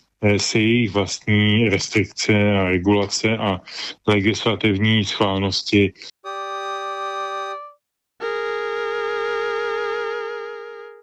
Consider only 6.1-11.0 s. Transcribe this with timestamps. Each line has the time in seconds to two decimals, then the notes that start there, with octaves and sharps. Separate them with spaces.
6.25 G4 D5 D#6
8.20 G#4 A#4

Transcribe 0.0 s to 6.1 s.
Eh, se jejich vlastní restrikce a regulace a legislativní schválnosti